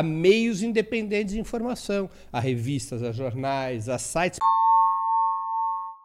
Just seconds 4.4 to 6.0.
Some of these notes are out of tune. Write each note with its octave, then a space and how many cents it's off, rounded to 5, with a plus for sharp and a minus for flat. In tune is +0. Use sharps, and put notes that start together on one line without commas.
A5 +40 C#6 -30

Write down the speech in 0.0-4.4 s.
meios independentes de informação, a revistas, a jornais, a sites,